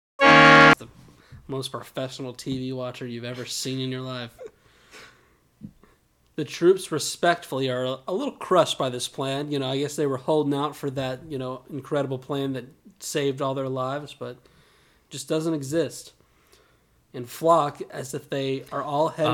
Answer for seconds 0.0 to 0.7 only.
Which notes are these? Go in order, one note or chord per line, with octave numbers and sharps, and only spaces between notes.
D#3 A#3 C#4 C#5